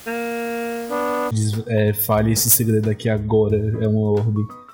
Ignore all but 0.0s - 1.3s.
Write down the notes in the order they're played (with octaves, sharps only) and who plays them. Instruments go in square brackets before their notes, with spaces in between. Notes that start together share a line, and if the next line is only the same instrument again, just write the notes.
[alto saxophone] A#3
[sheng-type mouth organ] B3 D4